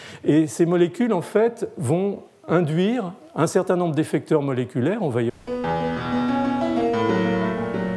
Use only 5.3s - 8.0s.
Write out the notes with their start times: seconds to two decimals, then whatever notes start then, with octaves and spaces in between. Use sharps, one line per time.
5.47 B3
5.64 E2
5.80 B3
5.96 B2
6.12 B2
6.28 C#4
6.45 C#4
6.61 E4
6.76 A#3
6.93 A2
7.09 F#3
7.25 A#3
7.41 A3
7.57 A#2
7.74 F#3